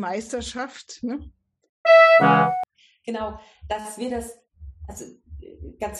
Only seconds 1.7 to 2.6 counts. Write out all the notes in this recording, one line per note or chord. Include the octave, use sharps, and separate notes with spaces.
E5
C#2 C#3 E3 G#3 C#4 F#5